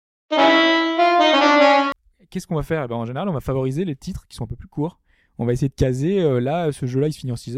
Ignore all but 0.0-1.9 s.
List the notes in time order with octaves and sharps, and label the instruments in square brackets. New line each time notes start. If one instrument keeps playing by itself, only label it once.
[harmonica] D#4
C#4 E4
F4
D#4
C#4
D4
C#4